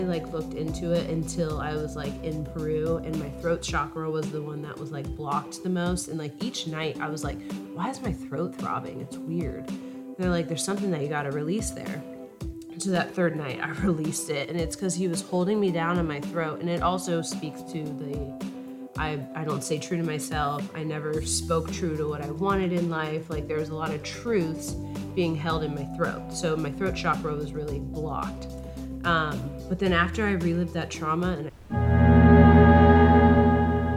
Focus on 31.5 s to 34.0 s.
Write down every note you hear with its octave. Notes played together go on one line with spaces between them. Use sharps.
E2 A#2 G#4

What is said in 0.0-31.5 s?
like looked into it until i was like in peru and my throat chakra was the one that was like blocked the most and like each night i was like why is my throat throbbing? It's weird. And they're like there's something that you got to release there. So that third night i released it and it's because he was holding me down in my throat and it also speaks to the I, I don't stay true to myself. I never spoke true to what I wanted in life. Like there was a lot of truths being held in my throat. So my throat chakra was really blocked. Um, but then after I relived that trauma and